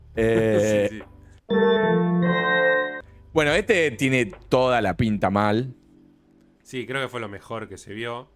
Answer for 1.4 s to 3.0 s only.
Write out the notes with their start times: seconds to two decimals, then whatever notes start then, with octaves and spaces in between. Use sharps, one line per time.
1.50 G3 A3 A#4 A6
1.83 F3
2.23 D2 C5 A#6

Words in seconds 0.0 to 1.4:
Eh, sí, sí.